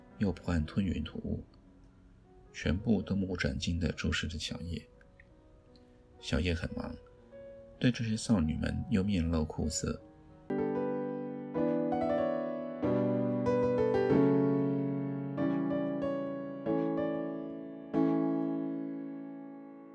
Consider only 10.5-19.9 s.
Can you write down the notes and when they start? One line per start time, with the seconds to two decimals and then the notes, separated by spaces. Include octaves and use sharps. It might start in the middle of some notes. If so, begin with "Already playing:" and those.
Already playing: D3 G3 B3 G4
10.58 A4
10.75 B4
11.54 E3 B3 D4 B4
11.92 F#5
12.01 E5
12.09 D5
12.18 C#5
12.82 B2 G3 B3 D4
13.46 B4
13.63 B4
13.78 A4
13.94 G4
14.10 C#3 F#3 A3 C#4 A4
15.37 E3 G3 C#4 D5
15.70 D5
16.02 C#5
16.66 E3 A3 C#4 C#5
16.97 D5
17.93 E3 A3 C#4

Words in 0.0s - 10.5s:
又不按吞云吐雾，全部都目不转睛地注视着小叶。小叶很忙，对这些少女们又面露苦涩。